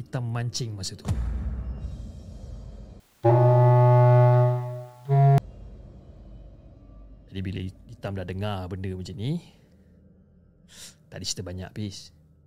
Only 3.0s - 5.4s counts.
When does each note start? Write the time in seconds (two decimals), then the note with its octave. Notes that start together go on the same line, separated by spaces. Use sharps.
3.25 A#2
3.30 B2
5.08 C#3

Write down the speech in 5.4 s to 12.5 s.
Jadi bila hitam dah dengar benda macam ni Tadi cerita banyak habis